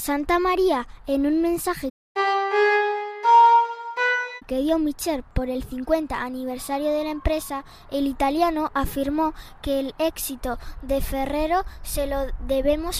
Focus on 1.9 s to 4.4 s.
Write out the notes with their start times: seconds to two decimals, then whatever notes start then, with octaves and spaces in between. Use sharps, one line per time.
2.16 G4
2.52 G#4
3.25 A#4
3.97 B4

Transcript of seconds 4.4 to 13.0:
que dio Michel por el 50 aniversario de la empresa, el italiano afirmó que el éxito de Ferrero se lo debemos